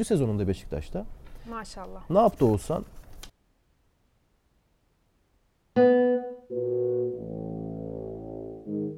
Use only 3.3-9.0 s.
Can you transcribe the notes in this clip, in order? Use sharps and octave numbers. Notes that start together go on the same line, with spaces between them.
B3
A#2 F#4 B4
A1
G#2 D#3